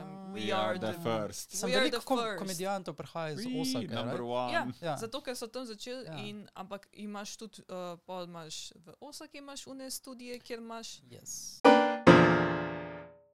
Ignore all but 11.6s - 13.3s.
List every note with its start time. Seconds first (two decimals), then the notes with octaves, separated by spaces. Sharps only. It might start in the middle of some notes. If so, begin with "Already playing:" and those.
11.64 A#3 D4 B4 G5
12.07 E2 A#2 D3 F3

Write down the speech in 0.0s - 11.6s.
Ah. We We are the the first. Sem veliko kom komedijantov prihaja iz Osake. number right? one. Ja, Ja. ja. Zato, ker so tam začeli, Ja. ja. in, ampak imaš tudi, uh, pol imaš v Osaki imaš une studije, kjer imaš Yes.